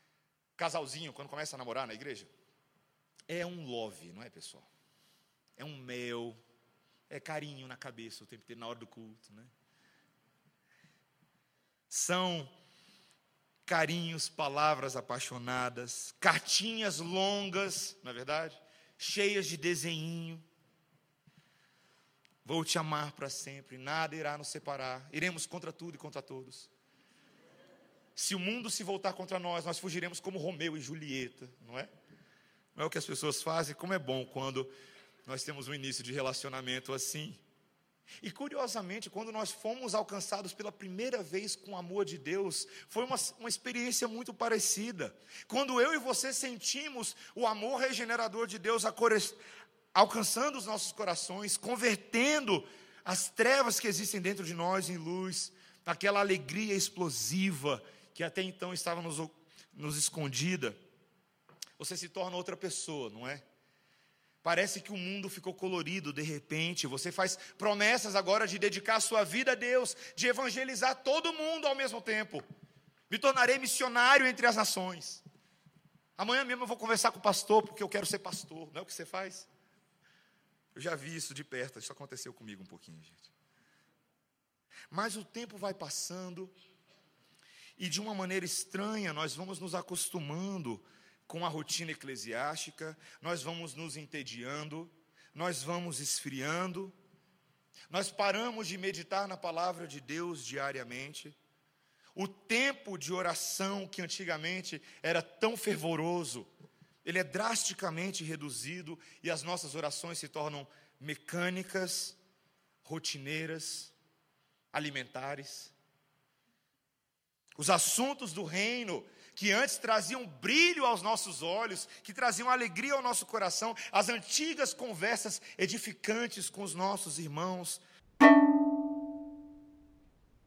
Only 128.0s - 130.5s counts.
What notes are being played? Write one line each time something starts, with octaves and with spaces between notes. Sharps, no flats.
C#4 D4 D#5 E5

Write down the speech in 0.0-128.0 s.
casalzinho quando começa a namorar na igreja? É um love, não é, pessoal? É um mel, é carinho na cabeça o tempo inteiro, na hora do culto, né? São carinhos, palavras apaixonadas, cartinhas longas, não é verdade? Cheias de desenho. Vou te amar para sempre, nada irá nos separar. Iremos contra tudo e contra todos. Se o mundo se voltar contra nós, nós fugiremos como Romeu e Julieta, não é? Não é o que as pessoas fazem, como é bom quando nós temos um início de relacionamento assim. E curiosamente, quando nós fomos alcançados pela primeira vez com o amor de Deus, foi uma, uma experiência muito parecida. Quando eu e você sentimos o amor regenerador de Deus alcançando os nossos corações, convertendo as trevas que existem dentro de nós em luz, aquela alegria explosiva que até então estava nos, nos escondida você se torna outra pessoa, não é? Parece que o mundo ficou colorido de repente. Você faz promessas agora de dedicar a sua vida a Deus, de evangelizar todo mundo ao mesmo tempo. Me tornarei missionário entre as nações. Amanhã mesmo eu vou conversar com o pastor, porque eu quero ser pastor. Não é o que você faz? Eu já vi isso de perto, isso aconteceu comigo um pouquinho, gente. Mas o tempo vai passando, e de uma maneira estranha nós vamos nos acostumando com a rotina eclesiástica, nós vamos nos entediando, nós vamos esfriando, nós paramos de meditar na palavra de Deus diariamente. O tempo de oração que antigamente era tão fervoroso, ele é drasticamente reduzido e as nossas orações se tornam mecânicas, rotineiras, alimentares. Os assuntos do reino que antes traziam brilho aos nossos olhos, que traziam alegria ao nosso coração, as antigas conversas edificantes com os nossos irmãos,